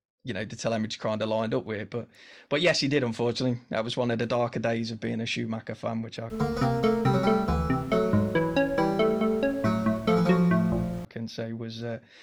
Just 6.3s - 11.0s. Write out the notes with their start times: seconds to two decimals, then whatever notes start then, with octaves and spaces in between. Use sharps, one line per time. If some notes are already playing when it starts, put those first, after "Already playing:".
Already playing: A3
6.40 D2 A#3
6.57 B3
6.61 C3 A#3
6.83 A3 A#3
7.05 C3 G3
7.14 F#3
7.23 G3 A3
7.48 D2 E3
7.70 C3
7.92 F#3 A3
8.13 G#2
8.35 E3
8.56 C#4
8.78 E3 G3
8.99 A3
9.21 A3
9.43 C#4
9.64 A2 F#3
9.86 A2
10.07 F3 A3
10.17 E3
10.25 F3 F#3
10.51 A2
10.72 A#1